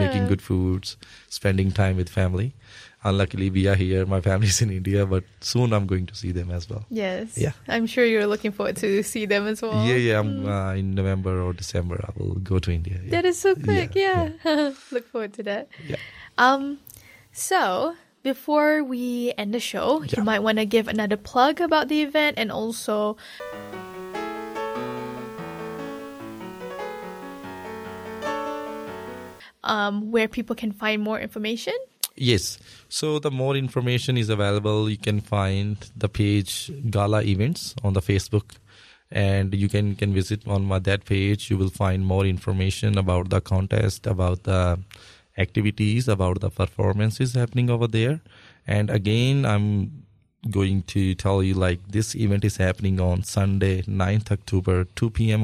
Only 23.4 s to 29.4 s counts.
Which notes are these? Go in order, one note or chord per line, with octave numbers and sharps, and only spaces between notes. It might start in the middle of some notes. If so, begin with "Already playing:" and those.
Already playing: B4 D5
G#2
F#3 F#4
F#3
A3 E4 G#4
A3
A3 A4 C#5
B2
A3
A3
E2
A3
C#4
C#4
A2
F#3
F#3 B4
C#5
A3 G#4 B4
F#3
C#4
F#2
A3
F#2
A3
D5
D4 A4 C#5
D4
A3
F#2
B3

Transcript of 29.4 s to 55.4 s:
um, where people can find more information. Yes. So the more information is available, you can find the page Gala Events on the Facebook, and you can can visit on my that page. You will find more information about the contest, about the activities, about the performances happening over there. And again, I'm going to tell you like this event is happening on Sunday, 9th October, 2 p.m.